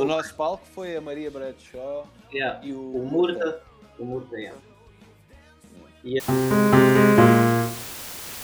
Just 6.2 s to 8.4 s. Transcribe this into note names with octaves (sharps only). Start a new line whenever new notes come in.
C3
G#3
C3
G#3
A#2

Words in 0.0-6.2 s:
nosso palco foi a Maria Bradshaw Yeah. e o. O Murta. O Murta, yeah. E,